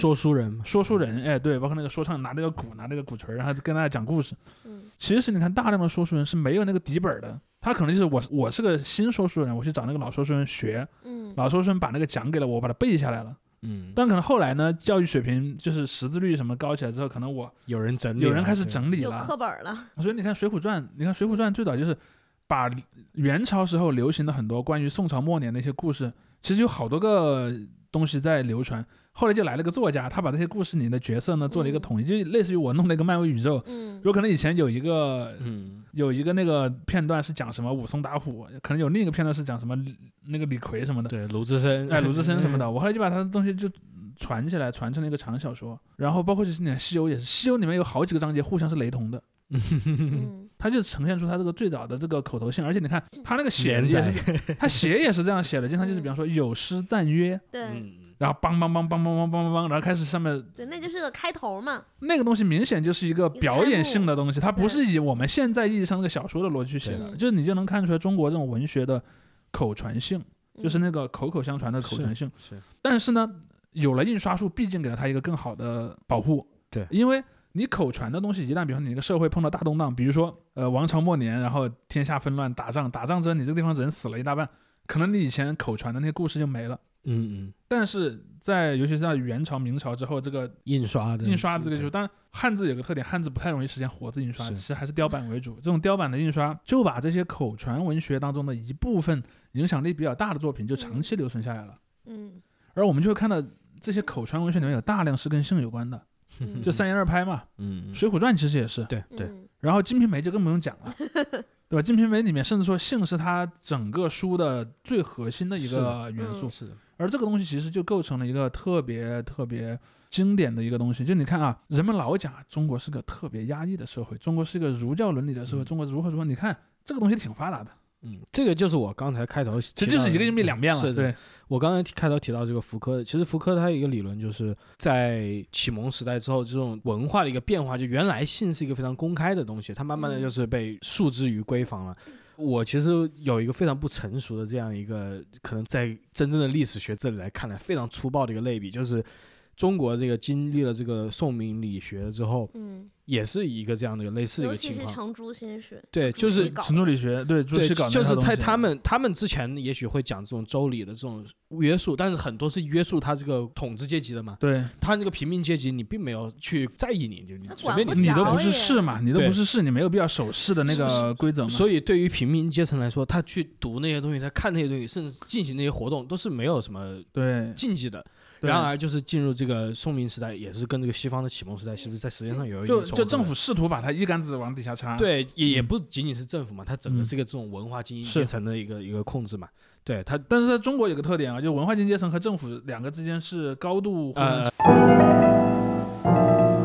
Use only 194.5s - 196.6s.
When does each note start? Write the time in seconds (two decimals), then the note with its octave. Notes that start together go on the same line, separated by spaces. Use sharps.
194.60 A5
194.65 A#1 A2 E3 G3 B3 G#5
194.76 F#5
194.88 F5
195.00 D#5
195.11 E5
195.22 E5
196.04 B1 A#2 F3 F5
196.16 E5
196.28 E5
196.39 E5